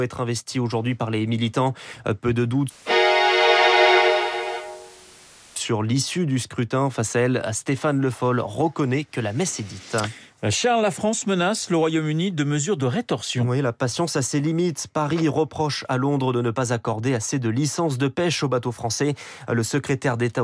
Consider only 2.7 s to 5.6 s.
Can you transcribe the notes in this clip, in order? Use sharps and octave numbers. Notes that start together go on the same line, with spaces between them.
F#4 G#4 A#4 D#5 F5 F#5